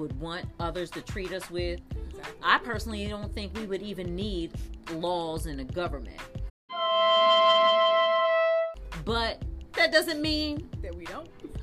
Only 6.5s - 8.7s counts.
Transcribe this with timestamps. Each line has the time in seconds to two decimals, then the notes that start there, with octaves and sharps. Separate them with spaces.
6.75 E5 C6
8.20 E5